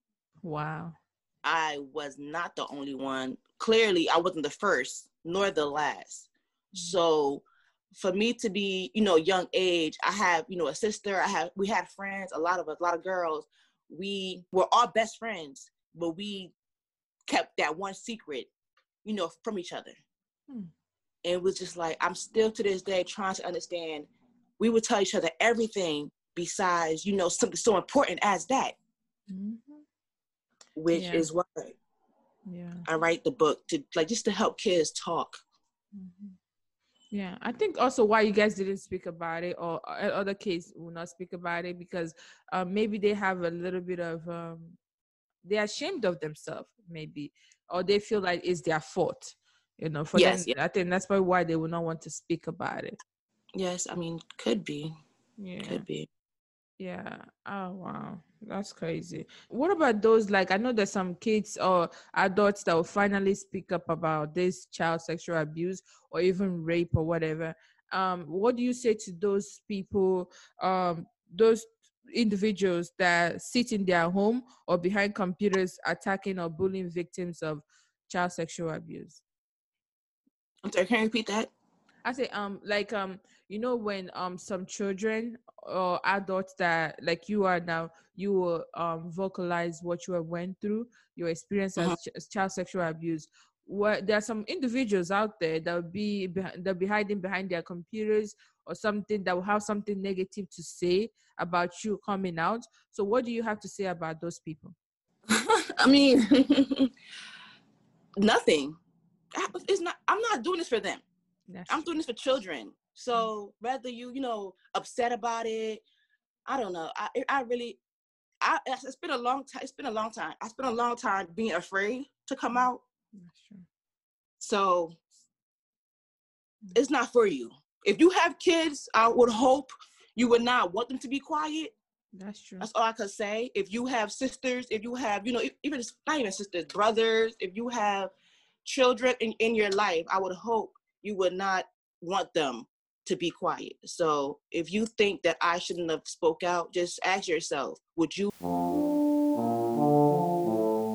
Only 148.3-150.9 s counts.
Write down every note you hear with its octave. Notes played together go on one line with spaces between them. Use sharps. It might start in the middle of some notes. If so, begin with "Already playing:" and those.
F2
D4
A#2
D3
F3
A2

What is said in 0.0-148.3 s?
Wow. I was not the only one. Clearly, I wasn't the first nor the last. So, for me to be, you know, young age, I have, you know, a sister. I have, we had friends. A lot of us, a lot of girls. We were all best friends, but we kept that one secret, you know, from each other. Hmm. And it was just like I'm still to this day trying to understand. We would tell each other everything besides, you know, something so important as that, Mhm. which Yeah. is why Yeah. I write the book to like just to help kids talk. Yeah, I think also why you guys didn't speak about it, or uh, other kids will not speak about it because um, maybe they have a little bit of um, they're ashamed of themselves, maybe, or they feel like it's their fault. You know, for Yes, them, I think that's probably why they will not want to speak about it. Yes, I mean could be, Yeah. could be. Yeah. Oh wow. That's crazy. What about those like I know there's some kids or adults that will finally speak up about this child sexual abuse or even rape or whatever. Um what do you say to those people um those individuals that sit in their home or behind computers attacking or bullying victims of child sexual abuse? I'm sorry, can you repeat that? I say um like um you know when um some children or adults that like you are now you will um vocalize what you have went through your experience as, ch- child sexual abuse. What there are some individuals out there that will be that be hiding behind their computers or something that will have something negative to say about you coming out. So what do you have to say about those people? I mean, nothing. It's not. I'm not doing this for them. That's I'm doing this for children. So mm-hmm. whether you, you know, upset about it, I don't know. I, I really, I. It's been a long time. It's been a long time. I spent a long time being afraid to come mm-hmm. out. That's true. So mm-hmm. it's not for you. If you have kids, I would hope you would not want them to be quiet. That's true. That's all I could say. If you have sisters, if you have, you know, even not even sisters, brothers, if you have children in, in your life, I would hope you would not want them to be quiet. So if you think that I shouldn't have spoke out, just ask yourself, would you